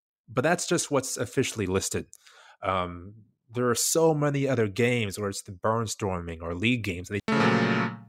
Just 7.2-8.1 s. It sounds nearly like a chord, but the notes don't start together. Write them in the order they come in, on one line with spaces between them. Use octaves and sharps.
A3 C#3 F3 A#2 F#3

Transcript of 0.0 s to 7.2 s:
but that's just what's officially listed. Um, there are so many other games where it's the barnstorming or league games, they